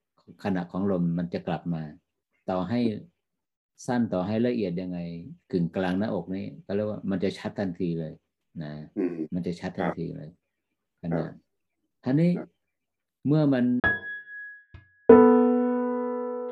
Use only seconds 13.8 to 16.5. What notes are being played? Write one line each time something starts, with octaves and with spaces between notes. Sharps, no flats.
G#6
B3 A4